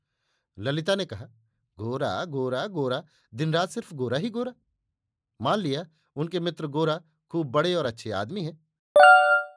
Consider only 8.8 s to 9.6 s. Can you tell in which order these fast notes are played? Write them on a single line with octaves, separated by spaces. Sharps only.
D5 F#5 F6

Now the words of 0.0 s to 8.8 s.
ललिता ने कहा, गोरा गोरा गोरा, दिन रात सिर्फ़ गोरा ही गोरा। मान लिया, उनके मित्र गोरा खूब बड़े और अच्छे आदमी हैं,